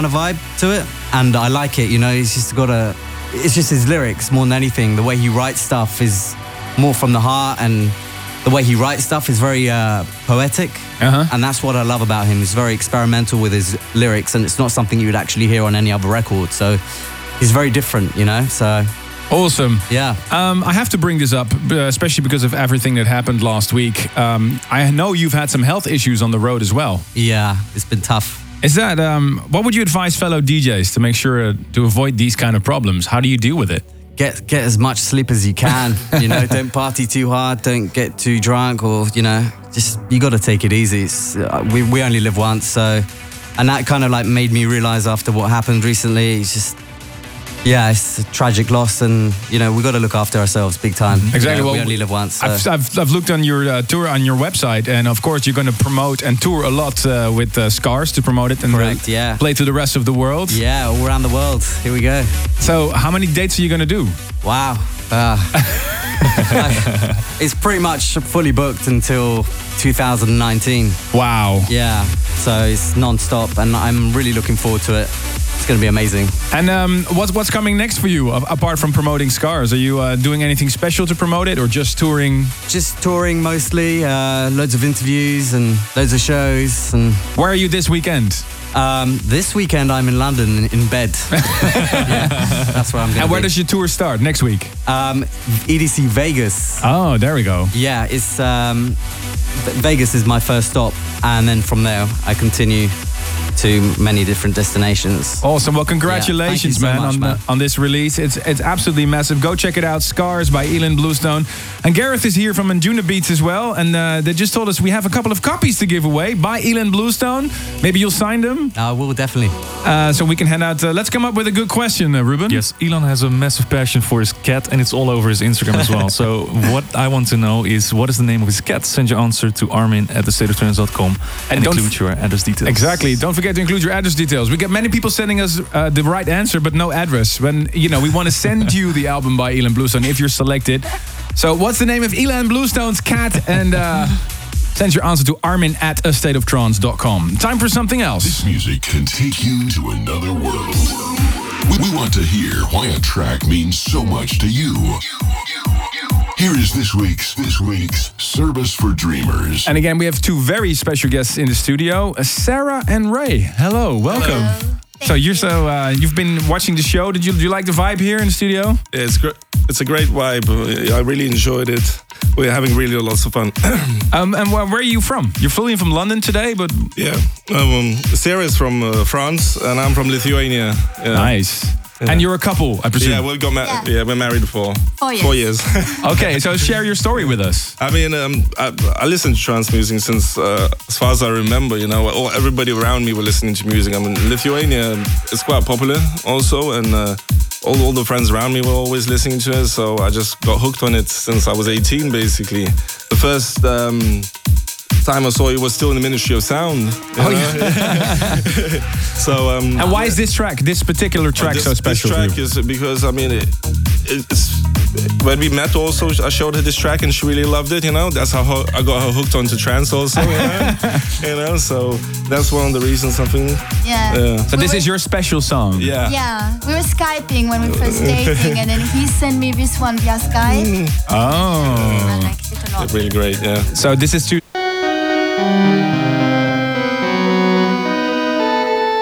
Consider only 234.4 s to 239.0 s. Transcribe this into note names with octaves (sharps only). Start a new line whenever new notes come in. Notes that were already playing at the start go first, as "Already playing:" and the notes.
F#4
D#4
F#4
G3
D#3
C3
C4
C4
B3
F#3
B3
B3
D#4
B3
A4
A4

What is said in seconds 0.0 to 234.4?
of vibe to it, and I like it. You know, he's just got a. It's just his lyrics more than anything. The way he writes stuff is more from the heart, and the way he writes stuff is very uh, poetic. Uh-huh. And that's what I love about him. He's very experimental with his lyrics, and it's not something you would actually hear on any other record. So he's very different, you know. So awesome? yeah. Um, I have to bring this up, uh, especially because of everything that happened last week. Um, I know you've had some health issues on the road as well. Yeah, it's been tough. Is that um, what would you advise fellow DJs to make sure to avoid these kind of problems? How do you deal with it? Get get as much sleep as you can. you know, don't party too hard, don't get too drunk, or you know, just you got to take it easy. It's, uh, we we only live once, so and that kind of like made me realize after what happened recently. It's just yeah, it's a tragic loss, and you know we got to look after ourselves big time. You Exactly. know, well, we only live once. So. I've, I've, I've looked on your uh, tour on your website, and of course you're going to promote and tour a lot uh, with uh, Scars to promote it and Correct, yeah. play to the rest of the world. yeah, all around the world. Here we go. So how many dates are you going to do? Wow. Uh, it's pretty much fully booked until 2019. Wow. Yeah, so it's non-stop, and I'm really looking forward to it. It's going to be amazing. And um, what's what's coming next for you apart from promoting Scars? Are you uh, doing anything special to promote it, or just touring? Just touring mostly, uh, loads of interviews and loads of shows. And Where are you this weekend? Um, this weekend I'm in London in bed. Yeah, that's where I'm going. And where does your tour start next week? um, EDC Vegas? Oh, there we go. Yeah, it's um, Vegas is my first stop, and then from there I continue to many different destinations. Awesome. Well, congratulations, so man, much, on, man. On this release. It's it's absolutely massive. Go check it out. Scars by Ilan Bluestone. And Gareth is here from Anjunabeats as well. And uh, they just told us we have a couple of copies to give away by Ilan Bluestone. Maybe you'll sign them I will definitely. uh, so we can hand out. Uh, let's come up with a good question, uh, Ruben. Yes, Ilan has a massive passion for his cat and it's all over his Instagram as well. so what I want to know is what is the name of his cat? Send your answer to armin at thestateoftrance.com and don't include your address details. Exactly. Don't forget forget to include your address details. We get many people sending us uh, the right answer, but no address. When you know we want to send you the album by Ilan Bluestone if you're selected. So, what's the name of Ilan Bluestone's cat? And uh, send your answer to Armin at a stateoftrance.com. Time for something else. This music can take you to another world. We, we want to hear why a track means so much to you. Here is this week's this week's service for dreamers. And again, we have two very special guests in the studio, uh, Sarah and Ray. Hello, welcome. So you're so uh, you've been watching the show. Did you do you like the vibe here in the studio? It's great. It's a great vibe. I really enjoyed it. We're having really lots of fun. um, and where, where, are you from? You're flying from London today, but yeah. Um, Sarah is from uh, France, and I'm from Lithuania. Yeah. Nice. Yeah. And you're a couple, I presume. Yeah, we got married. Yeah. yeah. we're married for four years. Four years. okay, so share your story with us. I mean, um, I, I listened to trance music since, uh, as far as I remember. You know, all, everybody around me were listening to music. I mean, Lithuania is quite popular also, and uh, all, all the friends around me were always listening to it. So I just got hooked on it since I was 18, basically. The first. Um, time I saw you was still in the Ministry of Sound. Oh yeah. so um, and why is this track, this particular track, this, so special? This track is because I mean it, it's when we met also I showed her this track and she really loved it. You know that's how I got her hooked onto trance also. You know, you know so that's one of the reasons I think. Yeah. yeah. So we this were, is your special song. Yeah. Yeah. We were skyping when we first dating, and then he sent me this one via Skype. Mm. Oh. I liked it a lot. Really great. Yeah. So this is to